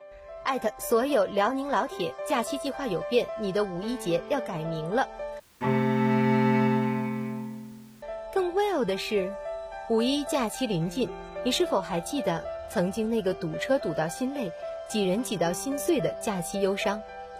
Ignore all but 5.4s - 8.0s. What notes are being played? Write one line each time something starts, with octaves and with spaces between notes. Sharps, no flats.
C3 A3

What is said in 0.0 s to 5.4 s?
艾特所有辽宁老铁，假期计划有变，你的五一节要改名了。